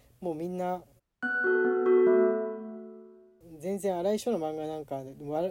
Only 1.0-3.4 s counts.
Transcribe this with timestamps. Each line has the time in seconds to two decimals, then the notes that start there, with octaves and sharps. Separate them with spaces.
1.23 B3 F#6
1.44 F#4 A4
1.65 B3
1.86 F#4 A4
2.07 A3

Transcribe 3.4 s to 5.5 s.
全然荒井翔の漫画なんか